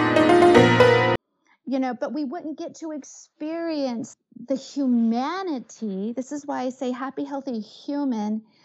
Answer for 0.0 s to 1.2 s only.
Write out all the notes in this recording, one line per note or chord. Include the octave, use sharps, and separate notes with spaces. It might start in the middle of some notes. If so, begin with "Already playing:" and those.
Already playing: A#2 G#3 B3 D4 D#4
D#4
F4
F4
A#2 F3 B3 A#4
B4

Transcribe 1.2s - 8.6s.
You know, but we wouldn't get to experience the humanity. This is why I say happy, healthy human.